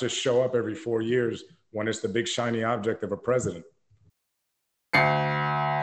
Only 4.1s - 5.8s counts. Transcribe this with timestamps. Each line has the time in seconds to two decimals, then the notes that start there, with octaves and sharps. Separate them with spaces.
4.93 D2 C7 C#7